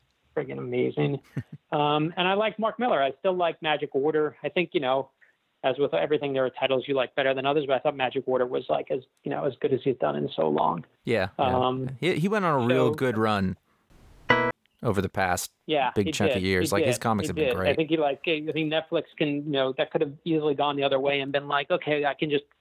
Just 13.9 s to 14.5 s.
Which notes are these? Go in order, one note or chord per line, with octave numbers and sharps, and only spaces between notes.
B2 A#3 E4 B4